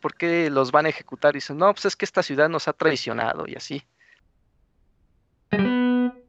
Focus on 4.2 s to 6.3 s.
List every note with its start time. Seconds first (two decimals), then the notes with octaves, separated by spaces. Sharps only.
5.53 G#3
5.59 G3
5.65 B3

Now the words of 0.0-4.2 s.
¿Por qué los van a ejecutar? Y dicen, no, pues es que esta ciudad nos ha traicionado y así.